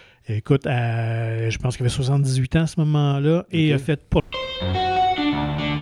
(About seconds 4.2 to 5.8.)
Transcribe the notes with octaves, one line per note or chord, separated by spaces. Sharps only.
C5
F#2
F#4
F#5
D4
D2
D3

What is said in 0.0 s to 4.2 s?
Écoute, je pense qu'il avait 78 ans à ce moment-là et il a fait pas